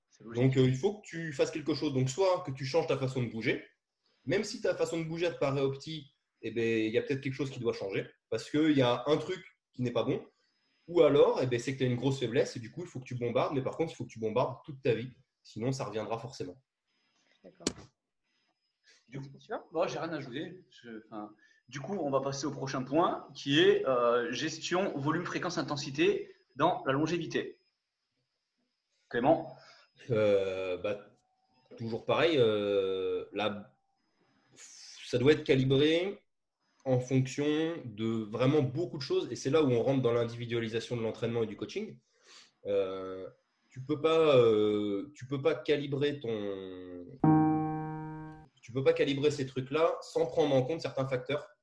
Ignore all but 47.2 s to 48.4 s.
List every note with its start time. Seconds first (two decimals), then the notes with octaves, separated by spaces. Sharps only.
47.24 D#3